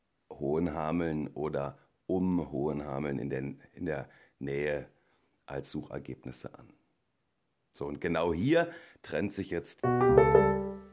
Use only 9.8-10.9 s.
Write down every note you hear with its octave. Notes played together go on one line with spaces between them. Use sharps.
B2 F#4
G4
C#2
A4
G3 A4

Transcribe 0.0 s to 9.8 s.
Hohenhameln oder um Hohenhameln in, den, in der Nähe als Suchergebnisse an. So, und genau hier trennt sich jetzt